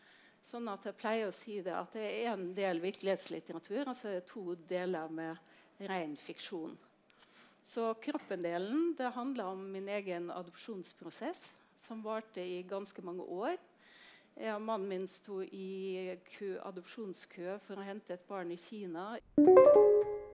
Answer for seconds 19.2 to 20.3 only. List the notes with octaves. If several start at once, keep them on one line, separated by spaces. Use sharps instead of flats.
D4
F#4
C5
D5
G#4